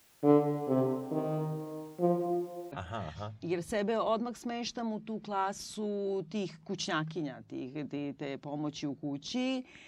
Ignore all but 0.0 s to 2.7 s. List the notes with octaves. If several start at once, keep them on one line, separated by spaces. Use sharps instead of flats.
D3
C3
D#3
F3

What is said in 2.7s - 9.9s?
Aha, aha. Jer sebe odmah smeštam u tu klasu tih kućnjakinja, tih, tih, te pomoći u kući